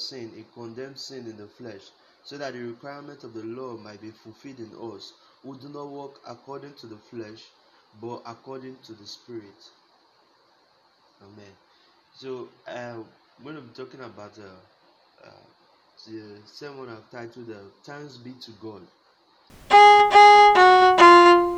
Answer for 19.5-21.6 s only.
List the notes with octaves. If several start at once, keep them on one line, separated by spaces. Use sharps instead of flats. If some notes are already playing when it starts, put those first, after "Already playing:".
G#4
G#4
F#4
F4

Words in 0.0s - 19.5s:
sin, He condemned sin in the flesh, so that the requirement of the law might be fulfilled in us, who do not walk according to the flesh, but according to the Spirit. Amen. So, uh, we're going to be talking about uh, uh, the sermon I've titled uh, Thanks Be to God.